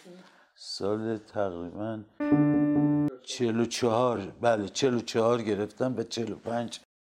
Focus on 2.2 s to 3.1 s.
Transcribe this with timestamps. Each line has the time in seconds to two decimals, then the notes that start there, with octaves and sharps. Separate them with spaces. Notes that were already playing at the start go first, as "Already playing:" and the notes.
Already playing: D4
2.32 D3
2.54 D3
2.75 D3